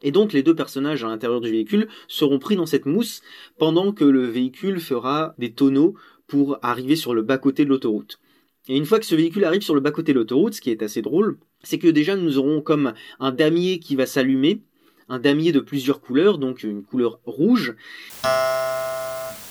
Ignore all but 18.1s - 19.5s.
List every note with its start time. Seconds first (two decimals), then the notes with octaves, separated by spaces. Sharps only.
18.24 C3